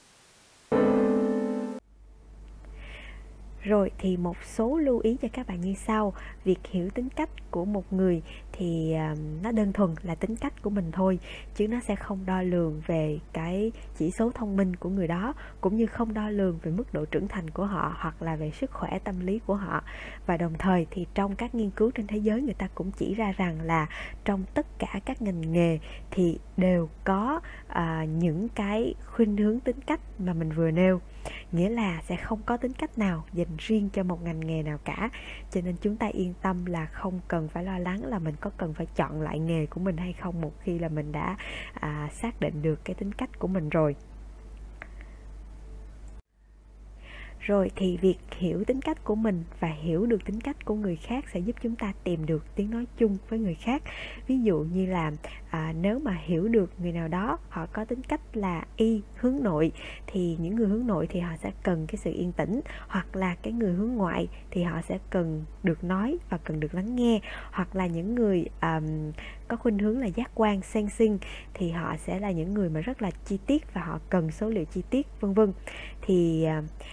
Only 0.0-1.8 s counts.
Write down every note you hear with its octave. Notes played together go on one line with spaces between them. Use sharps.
G#3 B3 C4 D4 A4 B4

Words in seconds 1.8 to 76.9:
Rồi thì một số lưu ý cho các bạn như sau. Việc hiểu tính cách của một người thì à, nó đơn thuần là tính cách của mình thôi Chứ nó sẽ không đo lường về cái chỉ số thông minh của người đó Cũng như không đo lường về mức độ trưởng thành của họ Hoặc là về sức khỏe tâm lý của họ. Và đồng thời thì trong các nghiên cứu trên thế giới người ta cũng chỉ ra rằng là Trong tất cả các ngành nghề thì đều có à, những cái khuynh hướng tính cách mà mình vừa nêu nghĩa là sẽ không có tính cách nào dành riêng cho một ngành nghề nào cả. Cho nên chúng ta yên tâm là không cần phải lo lắng là mình có cần phải chọn lại nghề của mình hay không một khi là mình đã à, xác định được cái tính cách của mình rồi. Rồi thì việc hiểu tính cách của mình và hiểu được tính cách của người khác sẽ giúp chúng ta tìm được tiếng nói chung với người khác. Ví dụ như là à, nếu mà hiểu được người nào đó họ có tính cách là y hướng nội thì những người hướng nội thì họ sẽ cần cái sự yên tĩnh. Hoặc là cái người hướng ngoại thì họ sẽ cần được nói và cần được lắng nghe. Hoặc là những người um, có khuynh hướng là giác quan sensing thì họ sẽ là những người mà rất là chi tiết và họ cần số liệu chi tiết vân vân. Thì uh,